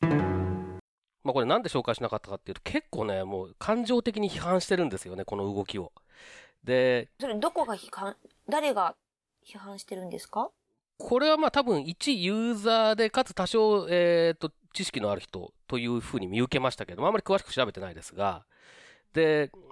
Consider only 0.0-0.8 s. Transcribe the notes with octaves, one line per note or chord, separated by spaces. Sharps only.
E3
D3
F#2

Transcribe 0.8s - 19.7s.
まあ、これなんで紹介しなかったかっていうと、結構ね、もう感情的に批判してるんですよね、この動きを。で、それどこが批判、誰が批判してるんですか？これはまあ多分一ユーザーで、かつ多少、えーっと、知識のある人というふうに見受けましたけども、あまり詳しく調べてないですが、で、